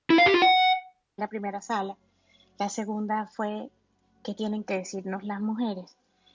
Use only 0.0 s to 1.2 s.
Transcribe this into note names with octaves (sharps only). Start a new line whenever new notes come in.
E4
F5
G4
F4
F#5